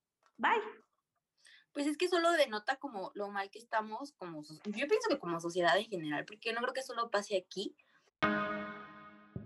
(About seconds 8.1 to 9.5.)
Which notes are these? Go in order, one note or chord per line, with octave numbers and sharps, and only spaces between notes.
G#3 D#4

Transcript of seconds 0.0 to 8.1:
bye. Pues es que solo denota como lo mal que estamos, como yo pienso que como sociedad en general, porque no creo que solo pase aquí,